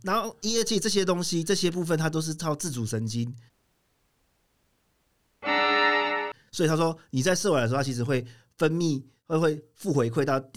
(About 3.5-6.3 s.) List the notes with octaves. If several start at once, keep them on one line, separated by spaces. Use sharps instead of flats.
D4 G#4 F#5 A#5 E6 A6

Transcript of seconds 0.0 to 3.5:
然后 E G 这些东西，这些部分它都是靠自主神经，